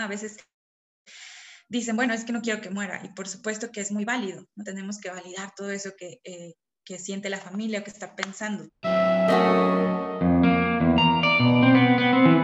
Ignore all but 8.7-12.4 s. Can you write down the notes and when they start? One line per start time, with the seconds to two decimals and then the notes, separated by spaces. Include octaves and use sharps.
8.84 F#3 C4 E5
9.28 A3 C#4 F#4 A#4 D#5
10.21 F2
10.43 A#3
10.80 E2
10.98 A#5
11.23 D5
11.40 B2
11.63 C4
11.75 B3
11.98 B3
12.13 C4
12.25 E3